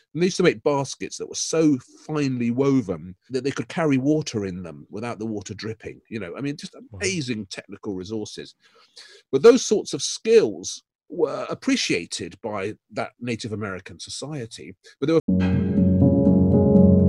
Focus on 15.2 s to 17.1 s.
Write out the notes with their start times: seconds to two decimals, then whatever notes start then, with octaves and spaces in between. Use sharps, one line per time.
15.28 F#2
15.53 C#3 G#3
15.77 F#2
16.01 C#3 G#3
16.26 F#2
16.50 C#3 G#3
16.74 F#2